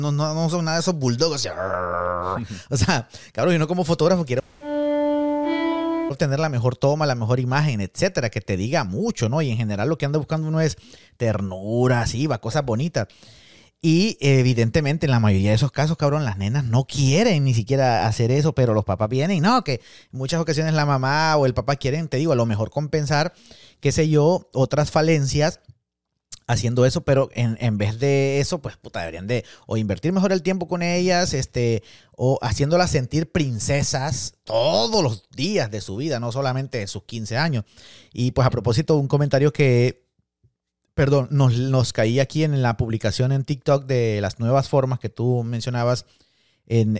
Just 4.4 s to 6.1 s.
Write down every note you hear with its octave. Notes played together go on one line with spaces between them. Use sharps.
D4
E4